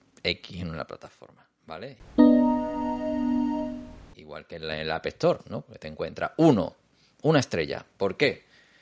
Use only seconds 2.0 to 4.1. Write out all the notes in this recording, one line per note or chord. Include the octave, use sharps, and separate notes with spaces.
B3 D4 D#5 A#5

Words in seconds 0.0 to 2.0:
X en una plataforma, ¿vale?